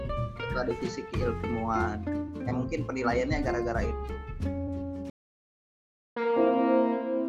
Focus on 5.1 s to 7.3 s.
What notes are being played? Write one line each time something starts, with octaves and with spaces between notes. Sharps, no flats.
A#3
C4 E4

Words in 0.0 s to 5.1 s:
ketua divisi keilmuan. Yang mungkin penilaiannya gara-gara itu